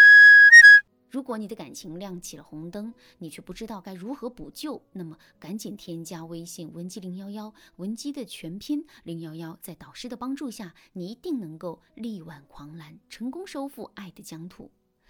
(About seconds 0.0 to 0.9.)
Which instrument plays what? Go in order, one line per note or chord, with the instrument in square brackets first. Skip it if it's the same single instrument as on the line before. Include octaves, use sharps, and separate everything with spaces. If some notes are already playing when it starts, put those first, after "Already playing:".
Already playing: [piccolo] G#6
A#6
G#6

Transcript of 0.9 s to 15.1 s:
如果你的感情亮起了红灯，你却不知道该如何补救，那么赶紧添加微信文姬零幺幺，文姬的全拼零幺幺，在导师的帮助下，你一定能够力挽狂澜，成功收复爱的疆土。